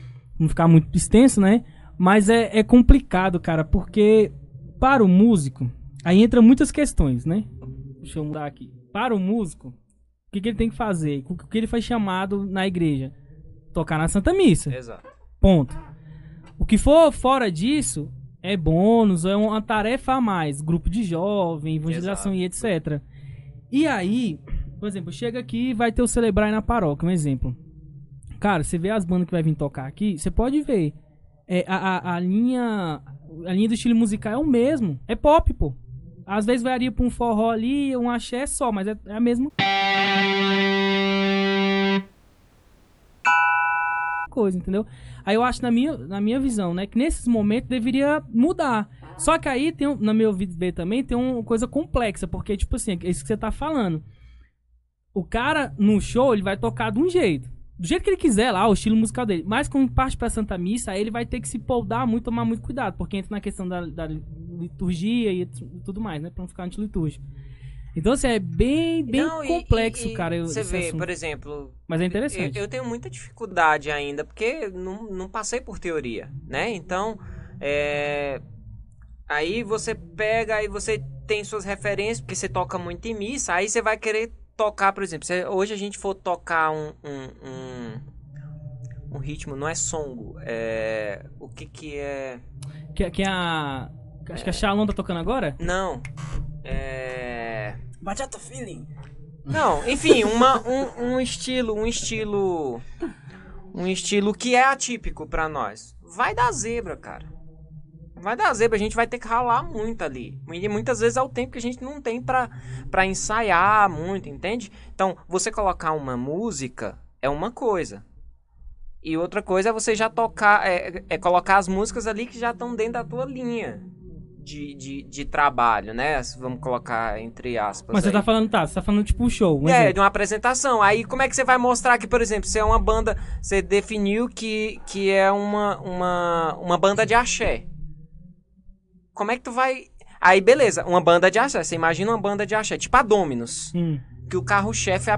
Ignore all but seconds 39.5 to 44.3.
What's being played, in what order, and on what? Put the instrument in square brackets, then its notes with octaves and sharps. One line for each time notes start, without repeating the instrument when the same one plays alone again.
[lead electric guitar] G3 G5
[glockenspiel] G#5 B5 E6 F#6 D7 E7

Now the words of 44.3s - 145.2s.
coisa, entendeu? Aí eu acho, na minha, na minha visão, né, que nesses momentos deveria mudar. Só que aí, tem, na meu ver também, tem uma coisa complexa, porque, tipo assim, é isso que você tá falando. O cara, no show, ele vai tocar de um jeito. Do jeito que ele quiser lá, o estilo musical dele. Mas quando parte pra Santa Missa, aí ele vai ter que se poldar muito, tomar muito cuidado, porque entra na questão da, da liturgia e tudo mais, né? Pra não ficar antiliturgia. Então, assim, é bem, bem Não, e- complexo, e- e cara. eu- Você vê, assunto. por exemplo, Mas é eu, interessante. eu tenho muita dificuldade ainda, porque não, não passei por teoria, né? Então, é, aí você pega, aí você tem suas referências, porque você toca muito em missa, aí você vai querer tocar, por exemplo, se hoje a gente for tocar um, um, um, um ritmo, não é songo, é... O que que é... Que, que a. Acho que a Shalom tá tocando agora? Não, é... Bachata Feeling. Não, enfim, uma, um, um estilo, um estilo, um estilo que é atípico pra nós. Vai dar zebra, cara. Vai dar zebra, a gente vai ter que ralar muito ali. E muitas vezes é o tempo que a gente não tem pra ensaiar muito, entende? Então, você colocar uma música é uma coisa. E outra coisa é você já tocar, é, é colocar as músicas ali que já estão dentro da tua linha de, de, de trabalho, né? Vamos colocar entre aspas. Mas você aí. tá falando, tá, você tá falando tipo um show. Um É, exemplo. de uma apresentação. Aí como é que você vai mostrar que, por exemplo, você é uma banda. Você definiu que, que é uma, uma, uma banda de axé. Como é que tu vai. Aí, beleza, uma banda de axé. Você imagina uma banda de axé, tipo a Dominus, Hum, que o carro-chefe é a